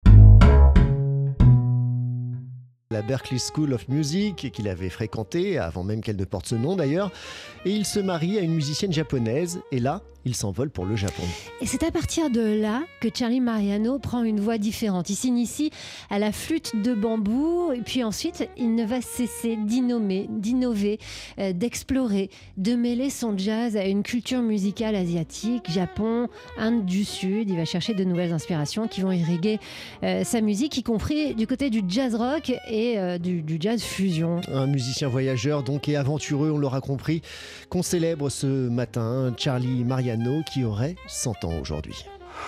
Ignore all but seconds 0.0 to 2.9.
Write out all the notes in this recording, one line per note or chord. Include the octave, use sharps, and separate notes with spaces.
G#1
C#2
C#3
B2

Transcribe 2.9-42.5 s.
la Berklee School of Music qu'il avait fréquenté avant même qu'elle ne porte ce nom d'ailleurs. Et il se marie à une musicienne japonaise et là, il s'envole pour le Japon. Et c'est à partir de là que Charlie Mariano prend une voie différente. Il s'initie à la flûte de bambou et puis ensuite il ne va cesser d'innover, d'innover, euh, d'explorer, de mêler son jazz à une culture musicale asiatique, Japon, Inde du Sud. Il va chercher de nouvelles inspirations qui vont irriguer euh, sa musique, y compris du côté du jazz rock et euh, du, du jazz fusion. Un musicien voyageur donc et aventureux, on l'aura compris, qu'on célèbre ce matin, Charlie Mariano qui aurait 100 ans aujourd'hui.